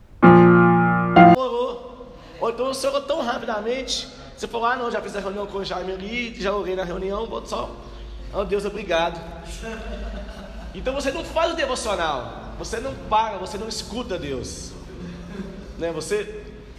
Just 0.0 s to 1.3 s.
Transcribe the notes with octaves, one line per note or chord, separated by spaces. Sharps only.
A#2 F3
A2 F3 F5